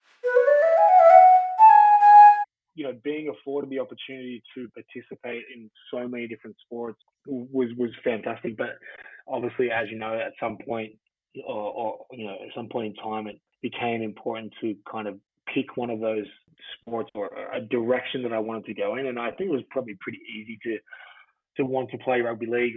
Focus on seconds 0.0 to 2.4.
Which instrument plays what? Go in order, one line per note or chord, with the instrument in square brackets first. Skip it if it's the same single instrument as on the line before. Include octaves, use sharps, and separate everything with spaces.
[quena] B4
C#5
D5
E5
G#5
F#5
E5
F#5
A5
G#5
G#5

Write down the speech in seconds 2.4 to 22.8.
you know, being afforded the opportunity to participate in so many different sports was was fantastic. But obviously, as you know, at some point, or, or you know, at some point in time, it became important to kind of pick one of those sports or a direction that I wanted to go in. And I think it was probably pretty easy to to want to play rugby league.